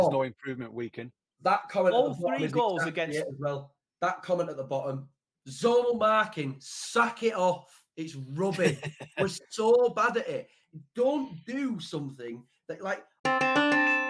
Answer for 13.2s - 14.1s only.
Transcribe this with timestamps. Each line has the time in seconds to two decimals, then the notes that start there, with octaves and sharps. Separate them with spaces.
13.25 C4 A6
13.41 C4 E7
13.56 D4 A6
13.72 C4 A6
13.87 E7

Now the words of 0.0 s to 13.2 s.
oh, no improvement week in. That comment. All three goals against as well that comment at the bottom, zonal marking, sack it off. It's rubbish. We're so bad at it. Don't do something that, like,